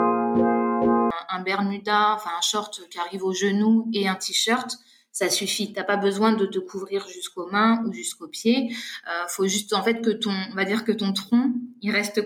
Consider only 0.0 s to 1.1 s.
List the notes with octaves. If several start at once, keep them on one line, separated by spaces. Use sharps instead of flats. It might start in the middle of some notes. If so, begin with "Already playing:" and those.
Already playing: A#3 F4 G#4 C5
A#3 F4 G#4 C5
A#3 F4 G#4 C5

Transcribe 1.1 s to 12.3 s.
un, un, bermuda, enfin un short qui arrive au genou et un t-shirt, ça suffit. T'as pas besoin de te couvrir jusqu'aux mains ou jusqu'aux pieds. Euh, faut juste en fait que ton, on va dire que ton tronc, il reste